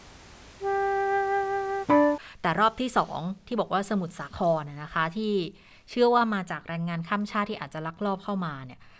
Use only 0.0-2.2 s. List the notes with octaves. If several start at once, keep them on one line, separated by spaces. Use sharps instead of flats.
G4
D4 D5 B5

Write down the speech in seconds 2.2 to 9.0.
แต่รอบที่สองที่บอกว่าสมุทรสาครนะนะคะ ที่เชื่อว่ามาจากแรงงานข้ามชาติที่อาจจะลักลอบเข้ามาเนี่ย